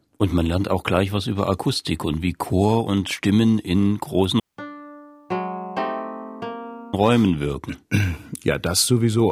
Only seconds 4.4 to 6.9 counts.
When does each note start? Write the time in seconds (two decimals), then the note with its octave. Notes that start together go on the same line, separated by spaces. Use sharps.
4.58 D4
5.30 F#3 G#3
5.77 A3 C4 D#4 G4
6.42 A#3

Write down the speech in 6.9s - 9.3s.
Räumen wirken. Ja, das sowieso.